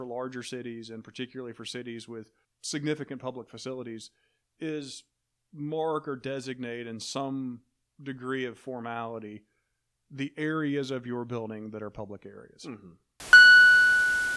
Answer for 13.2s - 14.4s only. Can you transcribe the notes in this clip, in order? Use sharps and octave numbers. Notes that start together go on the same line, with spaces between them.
F#6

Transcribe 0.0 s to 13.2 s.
larger cities and particularly for cities with significant public facilities, is mark or designate in some degree of formality the areas of your building that are public areas. Mm-hmm.